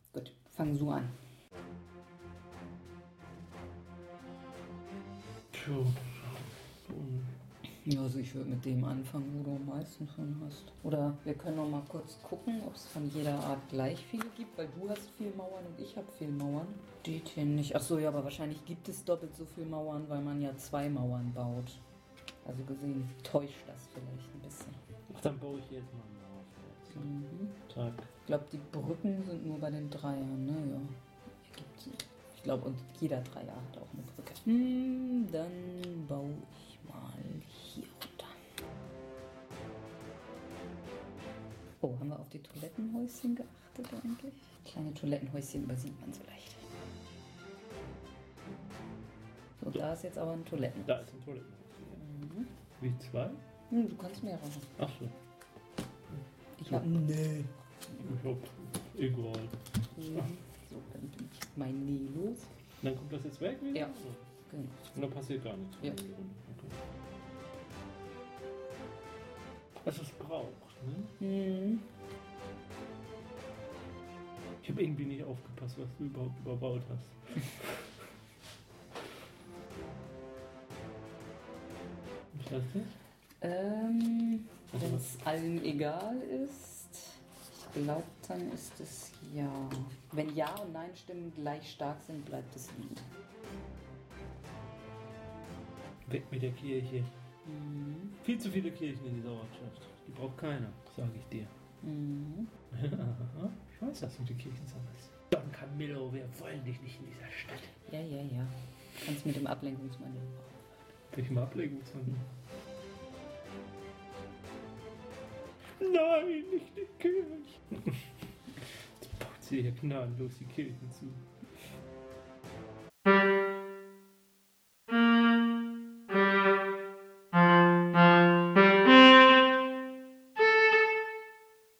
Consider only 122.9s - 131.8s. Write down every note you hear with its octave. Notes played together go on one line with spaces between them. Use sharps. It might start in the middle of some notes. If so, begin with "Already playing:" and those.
G3
A#3
G3
F3
F3
G3
C4
A4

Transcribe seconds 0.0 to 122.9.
gut. Fang so an. Puh. Ja, also ich würde mit dem anfangen, wo du am meisten von hast. Oder wir können noch mal kurz gucken, ob es von jeder Art gleich viele gibt, weil du hast viel Mauern und ich habe viel Mauern. Steht hier nicht. Ach so, ja, aber wahrscheinlich gibt es doppelt so viel Mauern, weil man ja zwei Mauern baut. Also gesehen täuscht das vielleicht ein bisschen. Ach, dann baue ich jetzt mal auf. Mhm. Tag. Ich glaube, die Brücken sind nur bei den Dreiern, ne? Ja. Hier gibt's- Ich glaube, und jeder Dreier hat auch eine Brücke. Hm, dann baue ich mal hier runter. Oh, haben wir auf die Toilettenhäuschen geachtet eigentlich? Kleine Toilettenhäuschen übersieht man so leicht. So, da ist jetzt aber ein Toilettenhaus. Da ist ein Toilettenhaus. Mhm. Wie zwei? Hm, du kannst mehrere. Ach so. Ich habe. Nee. Ich hab egal. So, dann bin ich mein Nee los. Dann kommt das jetzt weg wieder? Ja. nichts. Und da passiert gar nichts. Ja. Was es braucht, ne? Mhm. Ich habe irgendwie nicht aufgepasst, was du überhaupt überbaut hast. Was heißt das? Ähm, Also Wenn es allen egal ist, glaube, dann ist es ja. Wenn Ja und Nein Stimmen gleich stark sind, bleibt es liegen. Weg mit der Kirche. Mhm. Viel zu viele Kirchen in dieser Ortschaft. Die braucht keiner, sage ich dir. Mhm. ich weiß, dass du die Kirchen sammelst. Don Camillo, wir wollen dich nicht in dieser Stadt. Ja, ja, ja. Kannst mit dem Ablenkungsmanöver. Welchem Ablenkungsmann? Nein, nicht die Kirche. Jetzt baut sie hier gnadenlos die Kirchen zu.